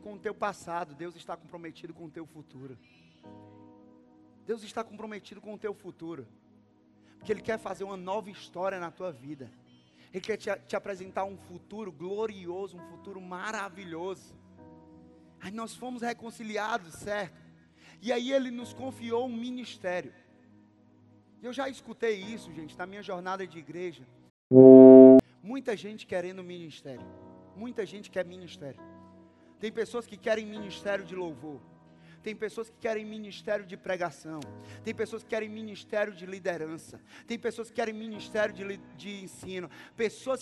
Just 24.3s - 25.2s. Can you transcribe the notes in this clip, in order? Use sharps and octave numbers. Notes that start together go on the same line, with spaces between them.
C3